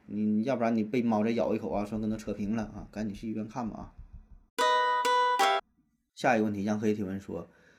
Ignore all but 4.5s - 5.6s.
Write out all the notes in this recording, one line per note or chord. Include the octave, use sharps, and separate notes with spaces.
B4 D#5
B4
G4 C#5 E5 F5